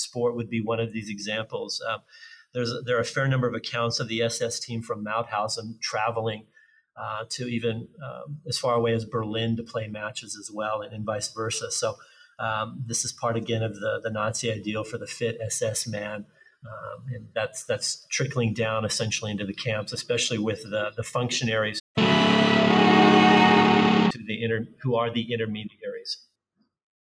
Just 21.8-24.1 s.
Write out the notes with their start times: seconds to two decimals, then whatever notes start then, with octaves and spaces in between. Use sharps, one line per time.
21.98 F#3 A3 E5 B5
22.66 D#4 F#4 G#4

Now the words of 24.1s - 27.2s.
who the inter, who are the intermediaries.